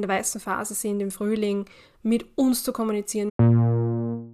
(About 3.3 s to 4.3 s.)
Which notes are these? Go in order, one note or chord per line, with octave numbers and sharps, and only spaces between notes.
A#2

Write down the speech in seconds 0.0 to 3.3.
der weißen Phase sind im Frühling, mit uns zu kommunizieren,